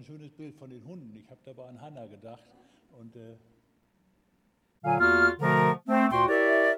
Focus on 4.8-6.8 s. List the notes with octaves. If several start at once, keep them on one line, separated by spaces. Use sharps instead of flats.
A#2 D3 F#3 F5 G#5
E2 A#3 F4 F#4 F6
B2 D3 F3 A3 A#4
A3 C4
D2 A#2 F#4 G5 C6
E4 G4 A#4 C#5 D5 E5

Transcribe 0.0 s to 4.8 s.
ein schönes Bild von den Hunden. Ich habe dabei an Hannah gedacht. Und äh,